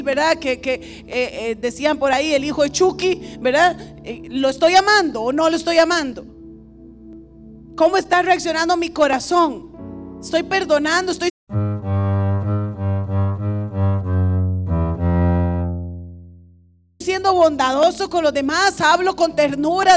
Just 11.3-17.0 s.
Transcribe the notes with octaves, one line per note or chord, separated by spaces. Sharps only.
G#2
G2
G#2
G2
G2
G#2
G2
F#2
E2
F2